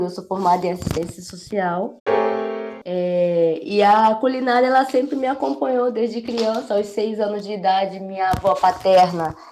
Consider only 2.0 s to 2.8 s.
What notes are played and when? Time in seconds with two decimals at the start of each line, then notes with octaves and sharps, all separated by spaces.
2.06 A3 C4 G4 G#4 A#4 C#5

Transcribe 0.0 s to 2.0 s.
Eu sou formada em assistência social.